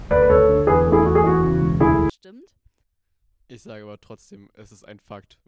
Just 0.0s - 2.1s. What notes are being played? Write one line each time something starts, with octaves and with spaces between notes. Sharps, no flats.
D2 B4 D5
B4
D2 A4 C#5
D3
E2 G#4 B4
A3
E4 G#4
E2 F#4
G#4
E2 F#4
C#3
E1
D2 E4 G#4